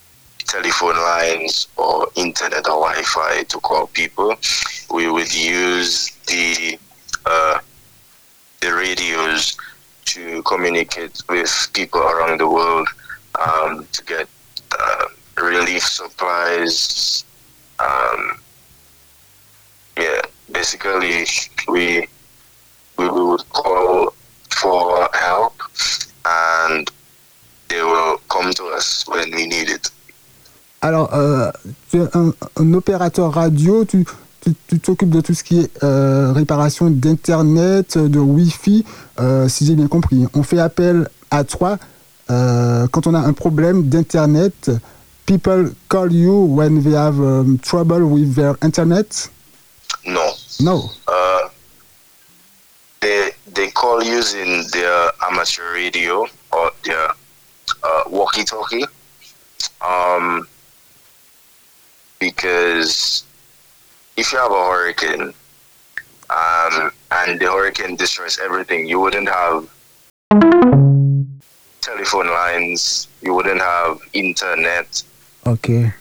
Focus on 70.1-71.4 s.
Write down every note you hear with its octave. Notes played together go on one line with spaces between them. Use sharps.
G#3
E4
F4
B3
C#3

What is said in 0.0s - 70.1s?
telephone lines or internet or Wi-Fi to call people, we would use the uh, the radios to communicate with people around the world um, to get uh, relief supplies. Tu es un, un, opérateur radio, tu, tu t'occupes de tout ce qui est euh, réparation d'Internet, de Wi-Fi, euh, si j'ai bien compris. On fait appel à toi euh, quand on a un problème d'Internet. People call you when they have um, trouble with their Internet? No. No. Uh, they, they call using their amateur radio or their uh, walkie-talkie. Um, because if you have a hurricane um, and the hurricane destroys everything, you wouldn't have